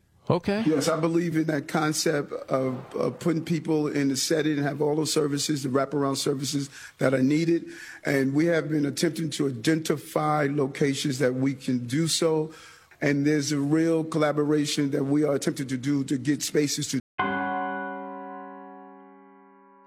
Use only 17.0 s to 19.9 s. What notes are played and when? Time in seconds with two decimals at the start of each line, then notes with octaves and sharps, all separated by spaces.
17.19 G3 C#4 F#5 C6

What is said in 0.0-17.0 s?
Okay. Yes, I believe in that concept of, of putting people in the setting and have all those services, the wraparound services that are needed. And we have been attempting to identify locations that we can do so. And there's a real collaboration that we are attempting to do to get spaces to